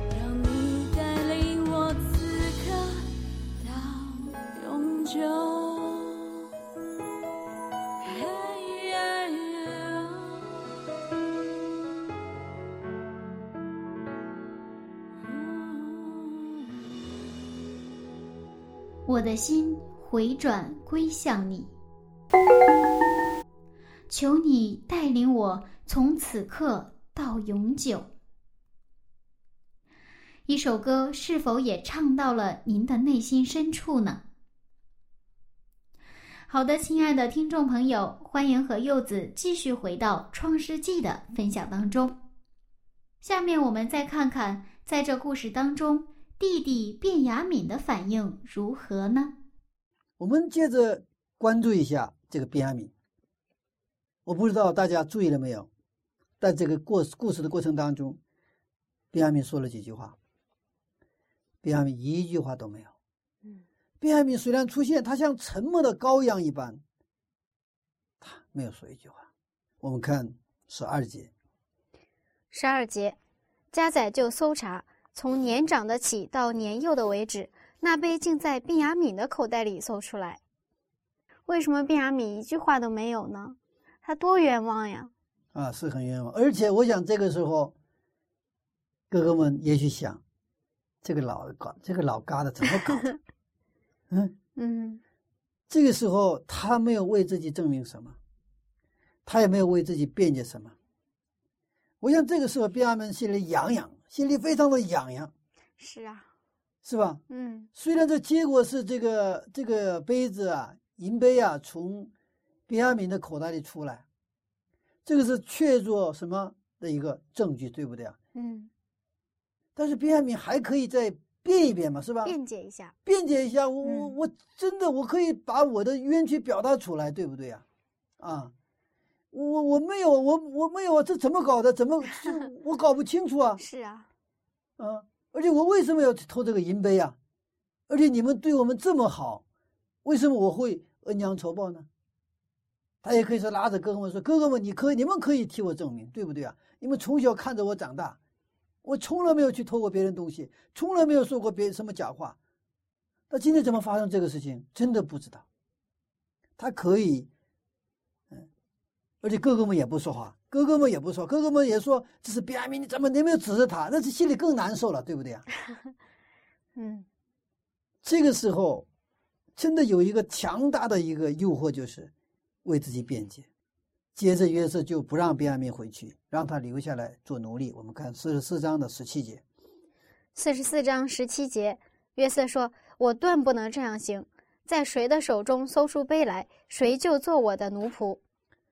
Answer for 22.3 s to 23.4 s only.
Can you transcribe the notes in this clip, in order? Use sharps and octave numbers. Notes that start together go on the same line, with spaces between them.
F#4 F#5
B4 G#5
F#5
D#4
D#4
E4
E4